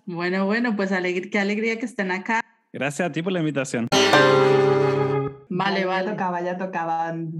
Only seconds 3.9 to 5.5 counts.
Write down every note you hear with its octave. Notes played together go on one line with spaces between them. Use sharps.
G#2 G3 C4
C#3 D4 G4 G#4 C5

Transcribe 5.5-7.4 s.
Vale, vale. Ya tocaba, ya tocaba.